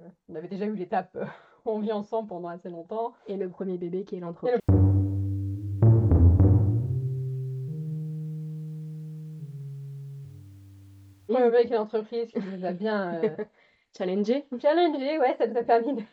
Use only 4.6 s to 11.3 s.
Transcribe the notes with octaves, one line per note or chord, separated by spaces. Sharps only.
G2
G#2
G2
A#2
G2
F2
G2
G2
A#2
G2
A#2
C3
D#3
C#3
G2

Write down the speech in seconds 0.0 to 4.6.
on avait déjà eu l'étape on vit ensemble pendant assez longtemps. Et le premier bébé qui est Et le l'entreprise.